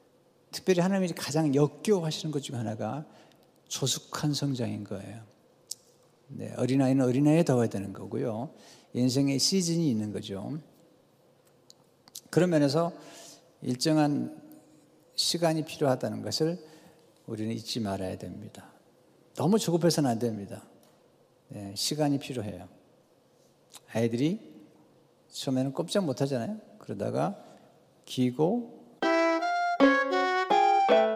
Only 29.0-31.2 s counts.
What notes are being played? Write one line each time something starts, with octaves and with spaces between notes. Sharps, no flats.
E4 G4
F5
C#4 C5 C#5
F#4
F4 G#4 G5
A3 B4 E5